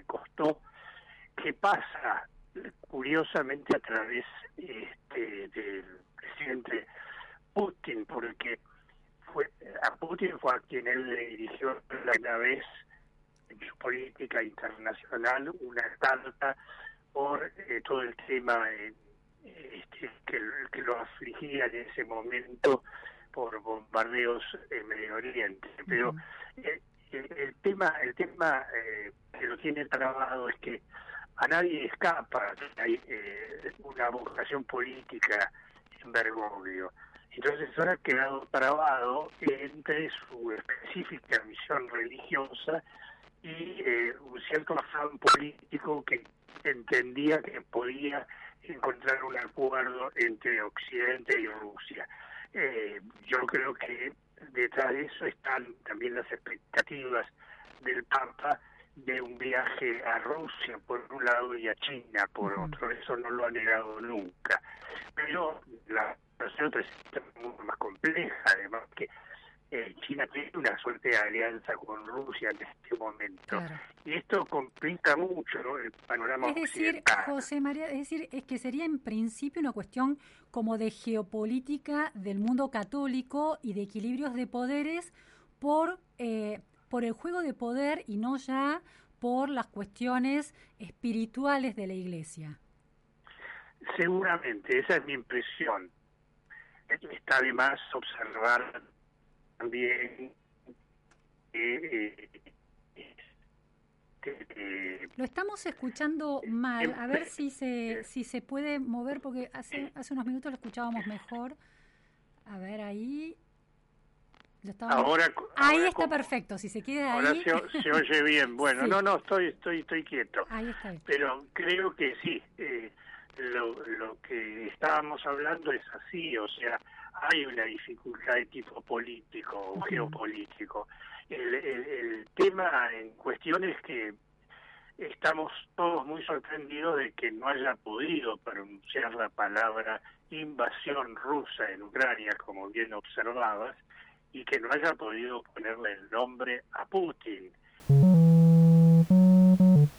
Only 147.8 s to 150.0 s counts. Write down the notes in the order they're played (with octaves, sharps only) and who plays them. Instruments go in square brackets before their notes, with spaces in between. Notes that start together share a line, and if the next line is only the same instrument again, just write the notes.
[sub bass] C#3
F#3
E3
F#3
F#3
D3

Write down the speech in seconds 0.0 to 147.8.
costó, que pasa curiosamente a través este, del presidente Putin, porque fue a Putin fue a quien él le dirigió la vez en su política internacional una carta por eh, todo el tema eh, este, que, que lo afligía en ese momento por bombardeos en Medio Oriente. Pero eh, el, el tema, el tema eh, que lo tiene trabado es que a nadie escapa que hay eh, una vocación política en Bergoglio. Entonces ahora ha quedado trabado entre su específica misión religiosa y eh, un cierto afán político que entendía que podía encontrar un acuerdo entre Occidente y Rusia. Eh, yo creo que detrás de eso están también las expectativas del Papa de un viaje a Rusia por un lado y a China por otro, eso no lo ha negado nunca. Pero la situación es mucho más compleja, además que eh, China tiene una suerte de alianza con Rusia en este momento. Y esto complica mucho ¿no? el panorama Es decir, occidental. José María, es decir, es que sería en principio una cuestión como de geopolítica del mundo católico y de equilibrios de poderes por eh, por el juego de poder y no ya por las cuestiones espirituales de la iglesia. Seguramente, esa es mi impresión. Está de más observar también eh, que- que Lo estamos escuchando mal. A ver si se, si se puede mover, porque hace, hace unos minutos lo escuchábamos mejor. A ver, ahí. Lo estábamos- Ahora- ahí ahora está como- perfecto. Si se queda ahora ahí. se, o- se oye bien. Bueno, Sí. no, no, estoy, estoy, estoy quieto. Ahí está bien. Pero creo que sí, eh, lo, lo que estábamos hablando es así, o sea, hay una dificultad de tipo político o geopolítico. El, el, el tema en cuestión es que estamos todos muy sorprendidos de que no haya podido pronunciar la palabra invasión rusa en Ucrania, como bien observabas, y que no haya podido ponerle el nombre a Putin,